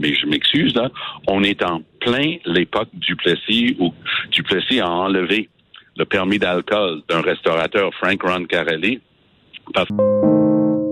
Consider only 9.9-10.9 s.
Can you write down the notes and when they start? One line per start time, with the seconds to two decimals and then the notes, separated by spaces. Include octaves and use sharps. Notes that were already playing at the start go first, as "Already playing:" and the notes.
Already playing: G#2
9.99 C5
10.23 D#3 A3 D#4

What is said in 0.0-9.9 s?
mais je m'excuse, là, on est en plein l'époque Duplessis où Duplessis a enlevé le permis d'alcool d'un restaurateur, Frank Roncarelli, parce